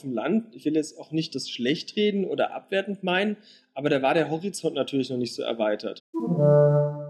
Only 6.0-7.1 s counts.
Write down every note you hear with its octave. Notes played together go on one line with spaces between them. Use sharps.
E4
A#3
F3
D3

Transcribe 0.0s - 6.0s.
dem Land. Ich will jetzt auch nicht das schlecht reden oder abwertend meinen, aber da war der Horizont natürlich noch nicht so erweitert.